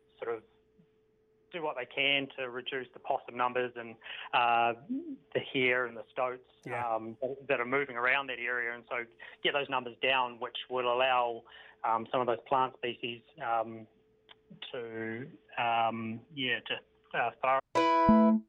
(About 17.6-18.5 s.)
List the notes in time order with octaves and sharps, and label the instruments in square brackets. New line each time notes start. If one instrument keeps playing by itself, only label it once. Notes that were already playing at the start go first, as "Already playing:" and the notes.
[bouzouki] E4 B4
[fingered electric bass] A3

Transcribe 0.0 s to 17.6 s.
sort of do what they can to reduce the possum numbers and uh, the hare and the stoats yeah. um, that are moving around that area, and so get those numbers down, which will allow um, some of those plant species um, to um, yeah to uh,